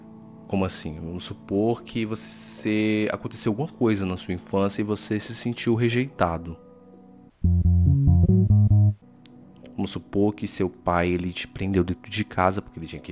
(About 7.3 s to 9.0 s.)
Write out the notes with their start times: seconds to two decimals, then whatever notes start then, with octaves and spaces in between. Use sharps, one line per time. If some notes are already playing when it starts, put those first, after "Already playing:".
7.44 F2
7.65 F2
7.86 C#3
8.07 F2
8.23 F3
8.28 G#2 F#3
8.50 G#2
8.70 G#2